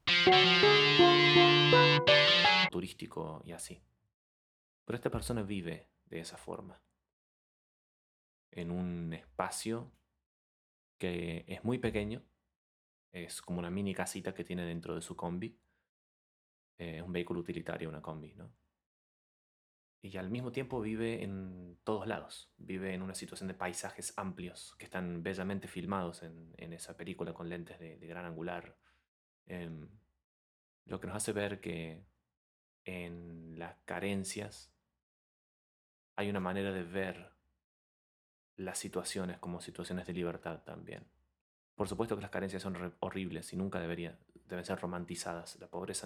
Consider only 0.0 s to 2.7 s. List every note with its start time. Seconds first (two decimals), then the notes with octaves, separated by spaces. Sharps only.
0.08 F3
0.27 F#4
0.33 D3
0.45 F3
0.63 D3 G#4
0.99 F4
1.36 F4
1.73 B4
2.08 D3 D5
2.27 F3
2.45 F#3 G#5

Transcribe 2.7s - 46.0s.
turístico y así. Pero esta persona vive de esa forma, en un espacio que es muy pequeño, es como una mini casita que tiene dentro de su combi, es un vehículo utilitario, una combi, ¿no? Y al mismo tiempo vive en todos lados, vive en una situación de paisajes amplios que están bellamente filmados en, esa película con lentes de, gran angular, em, lo que nos hace ver que en las carencias hay una manera de ver las situaciones como situaciones de libertad también. Por supuesto que las carencias son horribles y nunca deben ser romantizadas. La pobreza